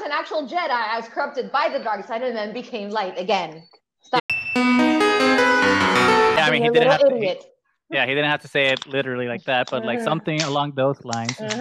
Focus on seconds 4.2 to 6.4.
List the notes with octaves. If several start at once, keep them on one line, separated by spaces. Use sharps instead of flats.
E7
B3
D#4
G#4
C4
B4
G2
F#2
B2
A4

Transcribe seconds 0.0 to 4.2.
an actual Jedi, I was corrupted by the dark side, and then became light again. Stop